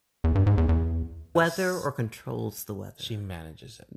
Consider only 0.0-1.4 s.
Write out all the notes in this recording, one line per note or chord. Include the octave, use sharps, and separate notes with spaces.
E2
G2
G#2
E2
E2